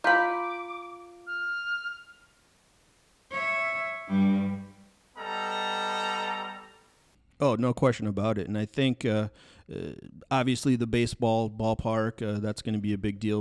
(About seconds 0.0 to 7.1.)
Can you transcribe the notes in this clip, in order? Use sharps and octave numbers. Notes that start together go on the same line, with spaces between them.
F4 A#5 B5 D6 G6 B6
F6
C#5 E5
G2 G3
G3 B3 A4 D#5 A#5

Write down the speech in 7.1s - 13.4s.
Oh, no question about it. And I think uh, uh, obviously the baseball ballpark uh, that's going to be a big deal.